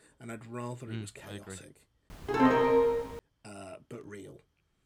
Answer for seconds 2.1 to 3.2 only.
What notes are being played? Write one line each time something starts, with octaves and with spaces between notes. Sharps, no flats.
G#4
A4
C4
D#5
A#4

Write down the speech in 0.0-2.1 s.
And I'd rather it was chaotic,